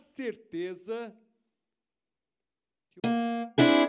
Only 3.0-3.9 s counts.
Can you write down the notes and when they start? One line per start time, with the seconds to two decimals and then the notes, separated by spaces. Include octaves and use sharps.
3.04 A#3
3.58 C4 D4 E4 G#4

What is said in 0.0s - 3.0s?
certeza, que